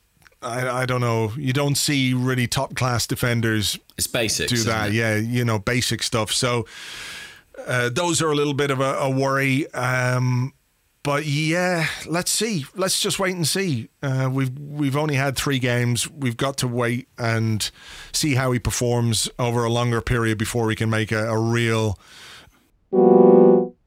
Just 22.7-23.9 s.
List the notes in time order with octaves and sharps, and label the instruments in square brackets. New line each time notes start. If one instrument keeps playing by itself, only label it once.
[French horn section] F3 G3 A#3 B3 F#4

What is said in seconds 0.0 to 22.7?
I, I don't know. You don't see really top class defenders. It's basics. Do that, yeah. You know, basic stuff. So uh, those are a little bit of a, a worry. Um, but yeah, let's see. Let's just wait and see. Uh, we've we've only had three games. We've got to wait and see how he performs over a longer period before we can make a, a real